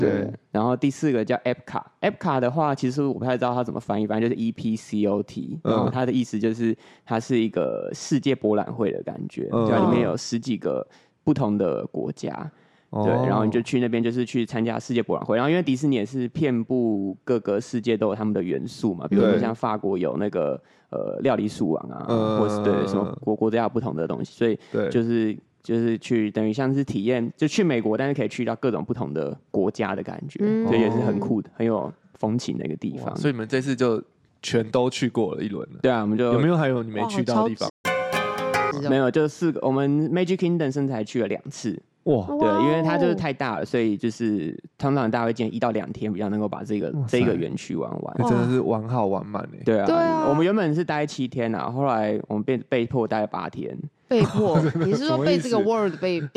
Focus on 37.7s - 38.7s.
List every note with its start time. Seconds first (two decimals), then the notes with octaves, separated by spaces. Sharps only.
37.85 C5 D5 F#5
38.12 G#3 G#4 D5 G5
38.38 C4
38.54 G4 G#4 A#4 B4